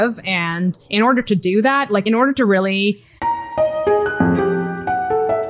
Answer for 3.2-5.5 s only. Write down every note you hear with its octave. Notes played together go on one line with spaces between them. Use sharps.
A#5
D#5
G#4
F#6
F2
G4
F#5
A4
E5